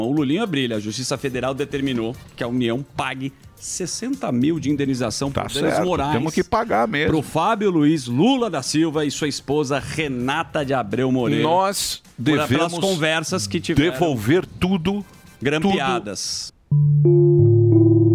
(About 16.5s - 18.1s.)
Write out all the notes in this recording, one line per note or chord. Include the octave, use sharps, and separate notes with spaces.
D3
F4
A2
E4